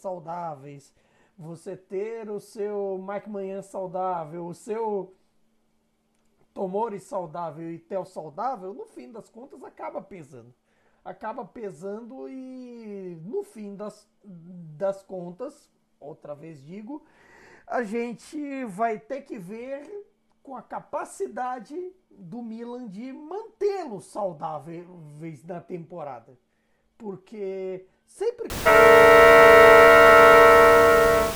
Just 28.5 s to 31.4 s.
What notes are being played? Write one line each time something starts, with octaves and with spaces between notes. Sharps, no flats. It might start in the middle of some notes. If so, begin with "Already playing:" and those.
D3 A3 A#4